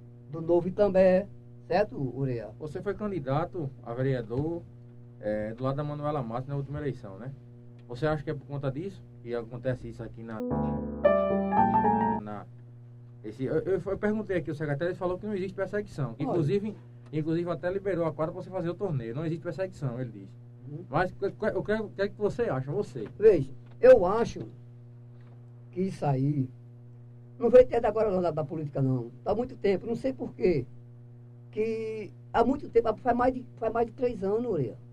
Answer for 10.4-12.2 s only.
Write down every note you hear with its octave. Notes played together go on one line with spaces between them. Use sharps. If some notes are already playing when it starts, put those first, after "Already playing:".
Already playing: B3
D2
D2
G3 D5 E5
G3
G#5
A#1 G5 A5
A5
A3 G#5 A#5
A#5